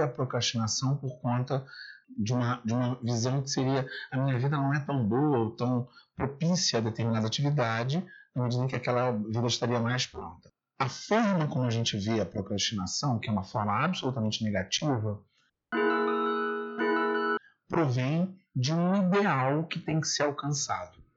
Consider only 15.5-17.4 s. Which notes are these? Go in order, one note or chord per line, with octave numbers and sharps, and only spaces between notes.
A#3 E4 G#4 F#6
E6
D#6
F#6
A#3 E4 G#4 F#6
E6
F#6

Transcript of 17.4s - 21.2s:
provém de um ideal que tem que ser alcançado,